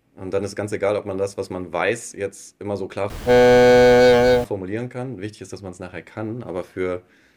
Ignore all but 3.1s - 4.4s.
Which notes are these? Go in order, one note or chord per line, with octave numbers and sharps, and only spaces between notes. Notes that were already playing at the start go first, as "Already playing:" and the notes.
B2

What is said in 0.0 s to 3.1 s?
Und dann ist ganz egal, ob man das, was man weiß, jetzt immer so klar